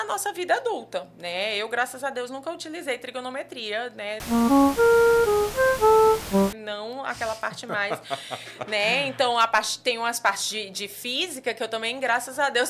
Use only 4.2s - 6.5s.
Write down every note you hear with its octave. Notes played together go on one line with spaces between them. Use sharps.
A#3
C#4
A#4
G#4
C5
A4
G3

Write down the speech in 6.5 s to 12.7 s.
Não aquela parte mais, né? Então, a parte, tem umas partes de, de física que eu também, graças a Deus,